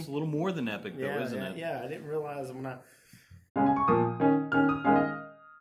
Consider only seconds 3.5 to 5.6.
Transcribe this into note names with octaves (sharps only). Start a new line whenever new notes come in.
C#3 G#3 C#4 F5
G#5
C#6
A#2 F3 A#3 D#6
D#3 C#4
D#3 C#4 F6
D#6
D#3 G#3 C#4 F5
D#5